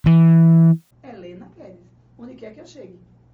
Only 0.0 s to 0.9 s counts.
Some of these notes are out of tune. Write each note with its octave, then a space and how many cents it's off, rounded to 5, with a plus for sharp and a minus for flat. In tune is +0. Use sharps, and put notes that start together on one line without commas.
E3 +0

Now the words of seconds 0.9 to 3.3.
Helena Guedes, onde quer que eu chegue.